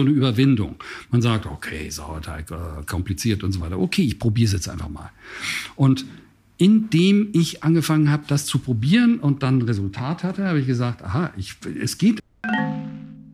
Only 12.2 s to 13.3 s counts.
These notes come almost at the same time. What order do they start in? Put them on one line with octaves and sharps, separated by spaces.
A3 G#3 C4 D#3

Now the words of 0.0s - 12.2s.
eine Überwindung. Man sagt, okay, Sauerteig, äh, kompliziert und so weiter. Okay, ich probiere es jetzt einfach mal. Und indem ich angefangen habe, das zu probieren und dann ein Resultat hatte, habe ich gesagt, aha, ich, es geht